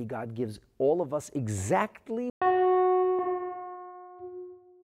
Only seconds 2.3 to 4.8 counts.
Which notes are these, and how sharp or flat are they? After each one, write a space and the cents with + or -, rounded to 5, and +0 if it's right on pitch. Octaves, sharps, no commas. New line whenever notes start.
F#4 -10
F#4 -40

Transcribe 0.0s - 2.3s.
God, gives all of us exactly